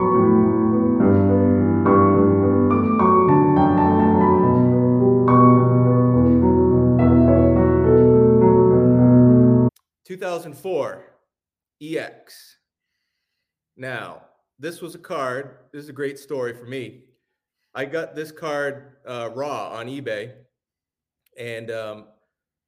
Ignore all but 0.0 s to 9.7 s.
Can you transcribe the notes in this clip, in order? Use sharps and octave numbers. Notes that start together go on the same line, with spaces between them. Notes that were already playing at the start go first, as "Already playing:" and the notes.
Already playing: A2 F#3 B3 B5 C#6
A2
A2
B3
G2
B3
E3
G2 C#6
G2
B3
A3 D6
F#3 C#6
D3 A5
F#2 G5
A5
A3
A5
F#3
B5
B2
B3
G3
B2 C#6
B2
B3
E2
F#3
B2
E2 E5
E2 C#5
F#3 F#4
B2 A4
A3
F#3
B2
B2
A3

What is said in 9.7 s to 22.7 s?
2004 EX. Now, this was a card. This is a great story for me. I got this card uh, raw on eBay, and um,